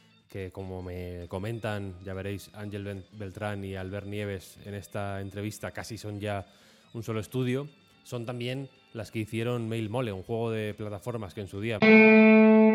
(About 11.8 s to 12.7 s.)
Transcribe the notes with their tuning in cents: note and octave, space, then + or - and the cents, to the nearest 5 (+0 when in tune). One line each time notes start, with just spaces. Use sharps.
A3 -10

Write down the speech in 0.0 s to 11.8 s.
que como me comentan, ya veréis Ángel Beltrán y Albert Nieves en esta entrevista, casi son ya un solo estudio, son también las que hicieron Mail Mole, un juego de plataformas que en su día